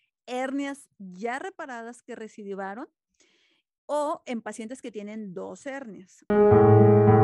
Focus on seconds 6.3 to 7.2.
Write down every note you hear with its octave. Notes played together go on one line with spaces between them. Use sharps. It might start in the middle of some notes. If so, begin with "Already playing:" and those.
Already playing: G#3
A2
G#3
A2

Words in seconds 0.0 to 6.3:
hernias ya reparadas que recidivaron o en pacientes que tienen dos hernias.